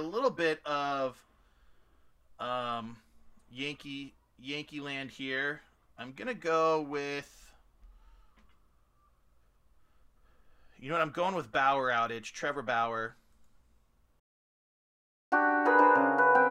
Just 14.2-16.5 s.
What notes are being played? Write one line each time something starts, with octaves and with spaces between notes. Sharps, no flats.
D4 F#4 G4
G#4 A#4 B4 B5
D4 C5 A#5
C#3
B4
C4 G5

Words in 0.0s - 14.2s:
little bit of um, Yankee Yankee land here. I'm going to go with You know what? I'm going with Bauer outage, Trevor Bauer.